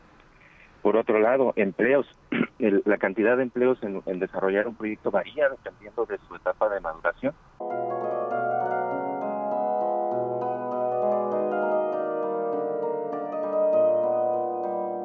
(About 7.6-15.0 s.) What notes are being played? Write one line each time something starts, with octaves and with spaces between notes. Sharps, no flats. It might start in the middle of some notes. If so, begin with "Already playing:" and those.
Already playing: F3 G#3 B3
B2 F5
C#5
A3 D#5
D5
B2 F5
F#5
F#3
F#5
F5
C#3
G#3
B3 E5
F3
B2
B3
B2 D#5
D5
G#3
D5
D#3 D#5
F5
A#3
D#5
D#3 D5
G3
D3
A#3
D3 D5
D#5
G3
D#5
A#2 D#5
B3
A#2
G3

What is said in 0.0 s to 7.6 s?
Por otro lado, empleos. la cantidad de empleos en, desarrollar un proyecto varía dependiendo de su etapa de maduración.